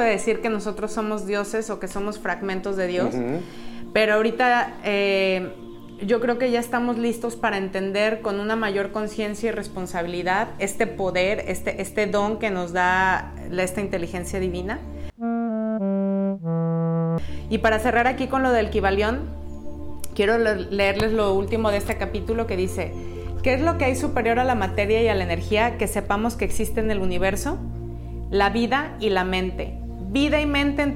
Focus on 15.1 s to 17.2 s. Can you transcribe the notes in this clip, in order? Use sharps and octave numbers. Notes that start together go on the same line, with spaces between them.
A#3
A3
G3
E3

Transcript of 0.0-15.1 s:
de decir que nosotros somos dioses o que somos fragmentos de Dios. Pero ahorita eh, yo creo que ya estamos listos para entender con una mayor conciencia y responsabilidad este poder, este, este don que nos da esta inteligencia divina.